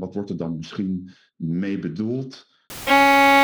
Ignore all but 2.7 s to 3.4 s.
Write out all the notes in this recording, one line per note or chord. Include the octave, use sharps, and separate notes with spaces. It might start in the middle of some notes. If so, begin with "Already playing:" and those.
C#4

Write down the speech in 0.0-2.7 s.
Wat wordt er dan misschien mee bedoeld?